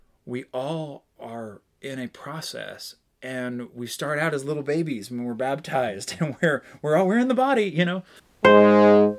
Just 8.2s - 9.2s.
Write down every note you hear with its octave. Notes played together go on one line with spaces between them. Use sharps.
G#2 G#3 C5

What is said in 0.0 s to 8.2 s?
We all are in a process and we start out as little babies when we're baptized and we're we're all we're in the body, you know,